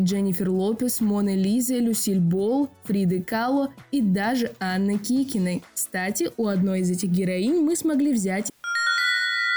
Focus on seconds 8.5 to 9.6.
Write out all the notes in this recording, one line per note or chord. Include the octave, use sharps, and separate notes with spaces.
F6
A#6
F#6
B6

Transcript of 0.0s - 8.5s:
Дженнифер Лопес, Моны Лизы, Люсиль Болл, Фриды Кало и даже Анны Кикиной. Кстати, у одной из этих героинь мы смогли взять